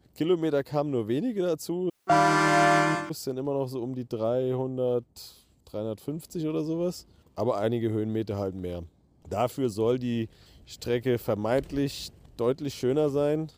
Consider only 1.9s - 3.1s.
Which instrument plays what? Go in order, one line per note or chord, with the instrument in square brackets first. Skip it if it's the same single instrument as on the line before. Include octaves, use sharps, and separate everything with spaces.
[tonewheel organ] D#3 [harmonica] G3 D4 [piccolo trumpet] F4 [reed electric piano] F5 B5